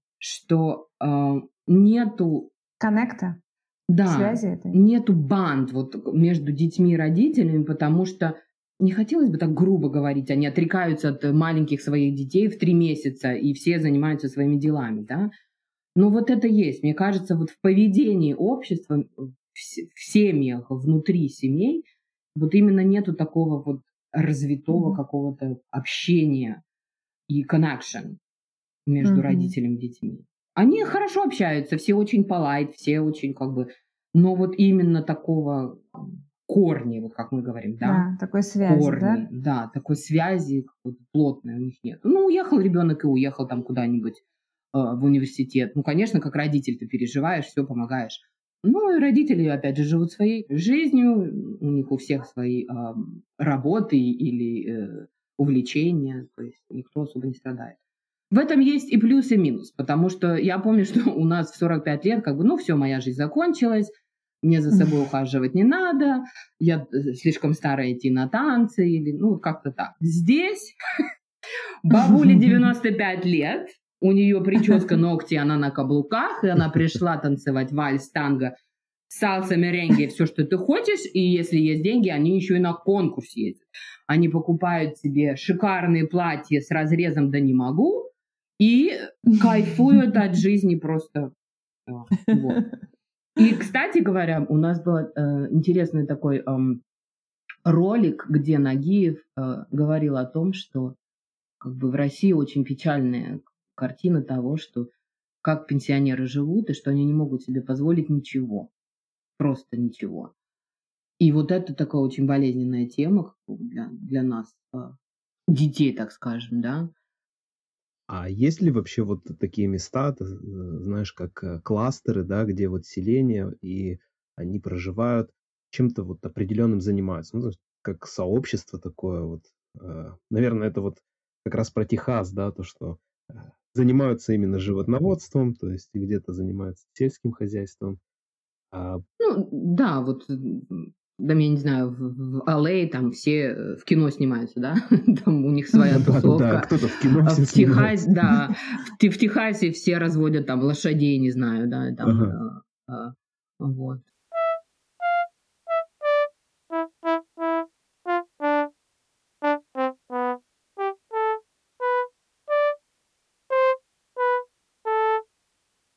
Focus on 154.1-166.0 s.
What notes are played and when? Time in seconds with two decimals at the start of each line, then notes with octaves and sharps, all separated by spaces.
154.34 E5
155.02 F5
155.69 E5
156.03 D5
156.72 E4
157.05 E4
157.40 E4
158.07 F4
158.42 D4
159.43 D4
159.77 C4
160.12 B3
160.79 G4
161.13 A4
161.81 B4
162.49 D5
163.51 C5
164.18 B4
164.86 A4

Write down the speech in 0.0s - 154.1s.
Что э, нету... Коннекта? Да. Связи этой? Нету банд вот между детьми и родителями, потому что не хотелось бы так грубо говорить, они отрекаются от маленьких своих детей в три месяца, и все занимаются своими делами, да. Но вот это есть. Мне кажется, вот в поведении общества, в семьях, внутри семей, вот именно нету такого вот развитого mm-hmm. какого-то общения и connection между mm-hmm. родителями и детьми. Они хорошо общаются, все очень polite, все очень как бы... Но вот именно такого корни, вот как мы говорим, да? Да, такой связи, корни, да? Да, такой связи вот, плотной у них нет. Ну, уехал ребенок и уехал там куда-нибудь э, в университет. Ну, конечно, как родитель ты переживаешь, все помогаешь. Ну и родители, опять же, живут своей жизнью, у них у всех свои э, работы или э, увлечения, то есть никто особо не страдает. В этом есть и плюс, и минус, потому что я помню, что у нас в 45 лет, как бы, ну все, моя жизнь закончилась, мне за собой ухаживать не надо, я э, слишком старая идти на танцы, или ну как-то так. Здесь бабуле 95 лет, у нее прическа, ногти, она на каблуках, и она пришла танцевать вальс, танго, салса, меренги, все, что ты хочешь, и если есть деньги, они еще и на конкурс ездят. Они покупают себе шикарные платья с разрезом «да не могу» и кайфуют от жизни просто. Вот. И, кстати говоря, у нас был э, интересный такой э, ролик, где Нагиев э, говорил о том, что как бы в России очень печальная картина того, что как пенсионеры живут и что они не могут себе позволить ничего. Просто ничего. И вот это такая очень болезненная тема для, для нас, а, детей, так скажем, да. А есть ли вообще вот такие места, ты знаешь, как э, кластеры, да, где вот селение, и они проживают, чем-то вот определенным занимаются, ну, как сообщество такое вот. Э, наверное, это вот как раз про Техас, да, то, что э, занимаются именно животноводством, то есть где-то занимаются сельским хозяйством. А... Ну, да, вот там, я не знаю, в, в LA там все э, в кино снимаются, да? Там у них своя тусовка. Да, кто-то в кино а В Техасе, да. В, в Техасе все разводят там лошадей, не знаю, да, там, ага. а, вот.